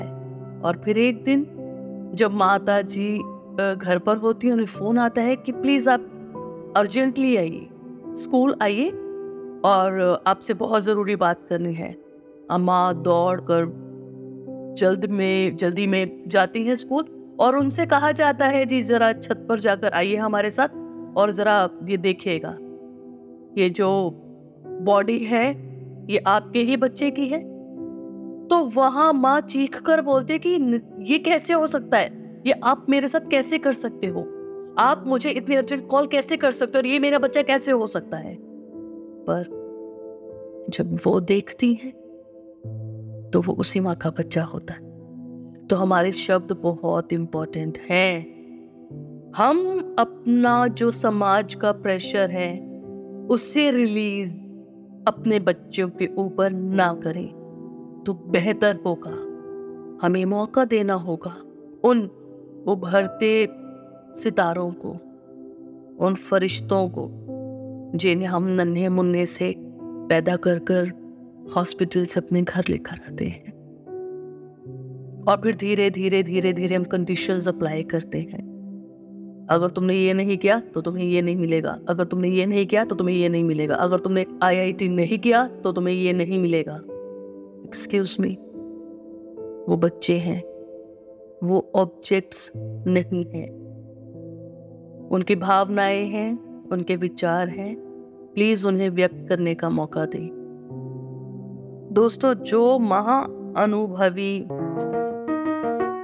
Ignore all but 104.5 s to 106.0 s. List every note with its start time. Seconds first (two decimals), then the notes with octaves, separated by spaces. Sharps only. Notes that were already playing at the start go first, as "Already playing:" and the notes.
Already playing: C#3
104.59 E3
104.76 A#3
104.93 A#3
105.11 A#3
105.28 D#4
105.45 D#4
105.63 A#3
105.80 F#4